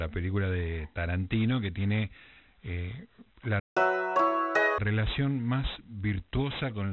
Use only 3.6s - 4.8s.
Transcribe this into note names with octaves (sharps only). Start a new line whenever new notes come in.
F#3 B4 E5 E6
E4 C#5
G#4 B4 D#5